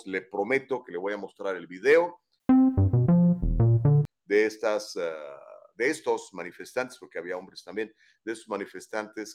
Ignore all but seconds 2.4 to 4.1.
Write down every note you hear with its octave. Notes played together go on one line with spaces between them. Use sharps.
C4
G2
B2
F3
E1
A#2
D3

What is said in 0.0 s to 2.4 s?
le prometo que le voy a mostrar el video